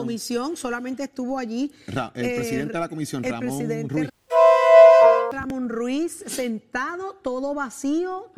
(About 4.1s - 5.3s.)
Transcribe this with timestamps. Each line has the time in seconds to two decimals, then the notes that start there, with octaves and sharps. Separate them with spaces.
4.31 B4 C5 E5
5.01 A#3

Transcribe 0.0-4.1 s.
comisión. Solamente estuvo allí eh, Ra- el presidente de la comisión, el Ramón presidente Ruiz.